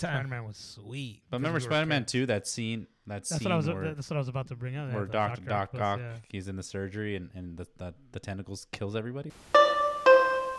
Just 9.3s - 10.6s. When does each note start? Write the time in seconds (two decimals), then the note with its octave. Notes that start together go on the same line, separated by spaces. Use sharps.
9.55 D5
10.06 C5